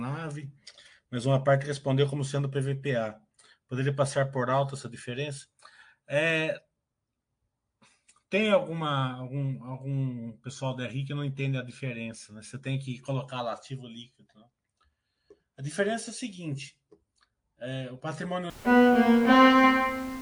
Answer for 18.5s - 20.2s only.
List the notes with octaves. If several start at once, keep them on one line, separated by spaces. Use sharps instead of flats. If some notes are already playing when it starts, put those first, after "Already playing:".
B3
A#3
C4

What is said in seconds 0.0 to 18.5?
nave mas uma parte respondeu como sendo PVPA. Poderia passar por alto essa diferença? É, tem alguma algum, algum pessoal da RI que não entende a diferença, né? Você tem que colocar lá ativo líquido. Né? A diferença é a seguinte: é, o patrimônio